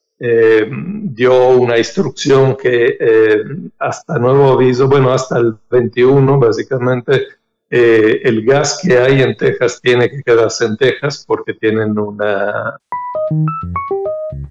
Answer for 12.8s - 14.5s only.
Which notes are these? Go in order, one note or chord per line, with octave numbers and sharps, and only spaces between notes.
B5
D#5
D#3
E6
F2
C#6
G4
D#5
C#2